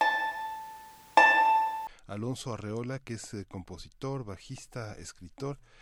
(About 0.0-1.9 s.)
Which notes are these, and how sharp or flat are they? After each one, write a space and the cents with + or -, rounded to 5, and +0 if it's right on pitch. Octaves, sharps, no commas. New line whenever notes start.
A5 +0
A5 +5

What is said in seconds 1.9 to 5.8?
Alonso Arreola, que es eh, compositor, bajista, escritor